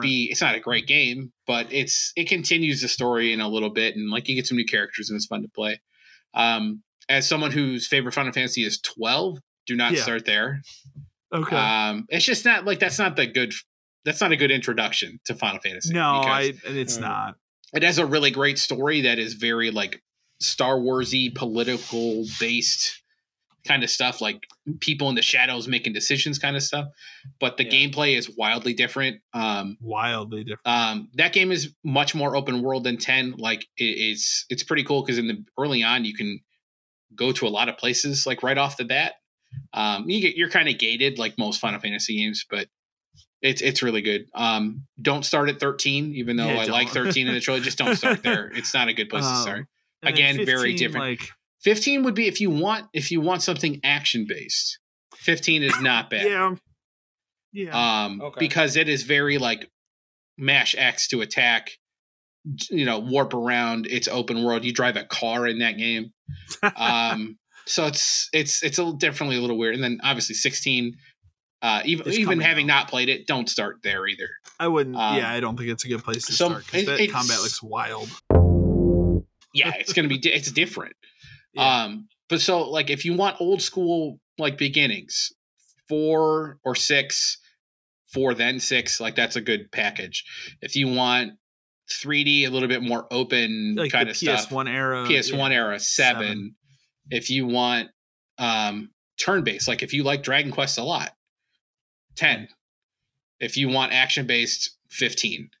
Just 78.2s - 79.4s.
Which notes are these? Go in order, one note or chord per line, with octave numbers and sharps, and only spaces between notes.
G1 F2